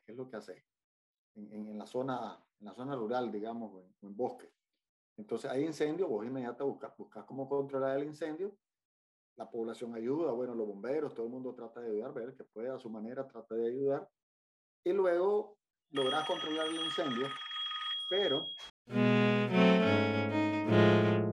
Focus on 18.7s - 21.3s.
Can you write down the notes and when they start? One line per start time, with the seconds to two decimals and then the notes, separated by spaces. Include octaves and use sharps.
18.91 B2 G#3 B3
19.51 F#3 A3 C4
19.83 G#2 C#4
20.30 D#4
20.66 A2 F3 G#3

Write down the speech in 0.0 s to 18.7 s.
¿Qué es lo que hace? En, en, la, zona, en la zona rural, digamos, o en, en, bosque. Entonces hay incendio, vos inmediatamente buscas, buscas cómo controlar el incendio. La población ayuda, bueno, los bomberos, todo el mundo trata de ayudar, ver que puede a su manera, trata de ayudar. Y luego logras controlar el incendio, pero